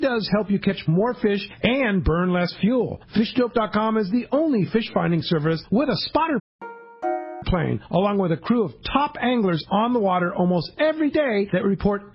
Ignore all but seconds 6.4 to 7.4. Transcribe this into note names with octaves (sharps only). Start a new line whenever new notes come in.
A#4
D#4 F4 F#5